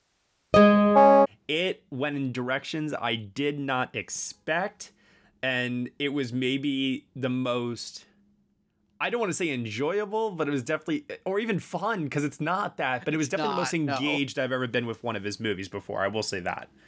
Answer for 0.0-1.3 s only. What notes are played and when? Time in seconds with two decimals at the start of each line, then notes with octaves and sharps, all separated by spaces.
0.54 G#3 D#5
0.96 C#4